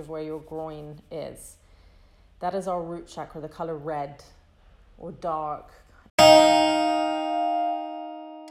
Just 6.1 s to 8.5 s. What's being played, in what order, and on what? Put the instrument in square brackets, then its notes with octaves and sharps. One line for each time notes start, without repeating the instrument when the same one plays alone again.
[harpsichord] D#4 [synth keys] F5 G5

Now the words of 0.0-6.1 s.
of where your groin is, that is our root chakra, the color red or dark,